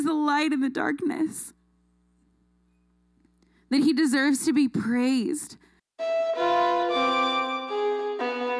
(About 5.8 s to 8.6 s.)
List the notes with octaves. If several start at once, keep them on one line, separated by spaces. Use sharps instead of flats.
E5
F4 B4
C4 D6
G#4
B3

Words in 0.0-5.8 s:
the light in the darkness, that he deserves to be praised